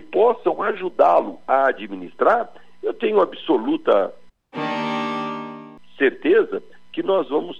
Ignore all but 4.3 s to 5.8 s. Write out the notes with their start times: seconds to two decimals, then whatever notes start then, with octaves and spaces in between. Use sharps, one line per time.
4.55 D#3 A#3 D4 G4